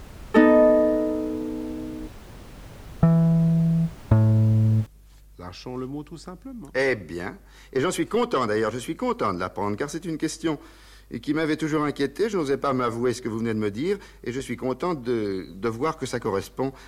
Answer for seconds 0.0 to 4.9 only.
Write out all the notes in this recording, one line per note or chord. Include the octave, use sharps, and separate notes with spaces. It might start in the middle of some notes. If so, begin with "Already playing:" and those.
B3 D#4 A4
E3
A2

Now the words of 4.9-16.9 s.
Lâchons le mot tout simplement. Eh bien, et j'en suis content d'ailleurs, je suis content de l'apprendre, car c'est une question qui m'avait toujours inquiété, je n'osais pas m'avouer ce que vous venez de me dire, et je suis content de, de voir que ça correspond